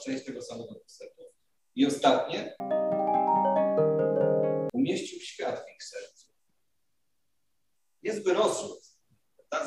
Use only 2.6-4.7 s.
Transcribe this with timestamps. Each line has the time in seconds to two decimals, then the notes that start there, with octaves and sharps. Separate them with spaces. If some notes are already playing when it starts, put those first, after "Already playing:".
Already playing: G3 C4 F5
2.71 D#4 D#5
2.91 G3
2.99 G5
3.07 G#5
3.14 C4 G5
3.27 A#5
3.35 G3
3.45 C#5
3.56 C#4 D#5
3.77 D#3 A#4
3.99 G#3 C5
4.16 C#5
4.21 D#3 C5
4.43 C#4